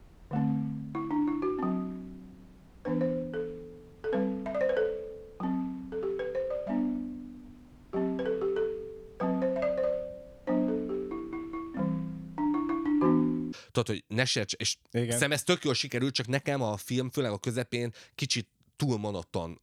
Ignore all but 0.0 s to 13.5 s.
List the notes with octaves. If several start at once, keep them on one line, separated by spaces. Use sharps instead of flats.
D3 A3 C4
E4
D4
E4
F#4
F#3 C4
E3 B3 D4 B4
C5
A4
A4
G3 C4 B4
E5
D5
C5
B4
A4
F#3 C4
A4
G4
B4
C5
D5
G3 B3 D4 E5
F#3 C4 G4
B4
A4
G4
A4
F#3 C4 B4
C5
E5
D5
C5
D5
F#3 B3 D4 C5
A4
G4
E4
E4
E4
E3 G3 C4
D4
E4
E4
D4
E3 B3 D4 F#4